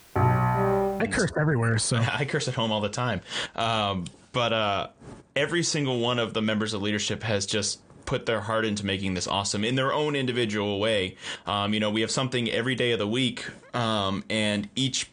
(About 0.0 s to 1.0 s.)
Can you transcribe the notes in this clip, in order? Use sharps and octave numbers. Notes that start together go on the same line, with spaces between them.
B1
G3